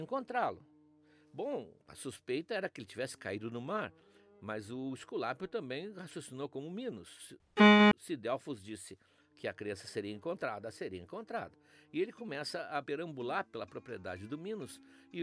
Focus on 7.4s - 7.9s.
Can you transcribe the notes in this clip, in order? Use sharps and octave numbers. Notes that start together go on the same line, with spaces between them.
G#3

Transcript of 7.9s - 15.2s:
Se Delfos disse que a criança seria encontrada, seria encontrada. E ele começa a perambular pela propriedade do Minos e